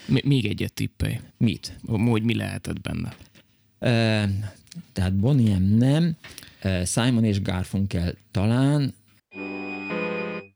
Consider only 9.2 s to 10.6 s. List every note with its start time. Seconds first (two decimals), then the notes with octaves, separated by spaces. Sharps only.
9.35 G2 G#3 B3 F#4 D#7
9.90 F3 G#3 B4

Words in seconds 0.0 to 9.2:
Még egyet tippelj. Mit? Hogy mi lehetett benne? tehát Boniem nem, Simon és Garfunkel talán,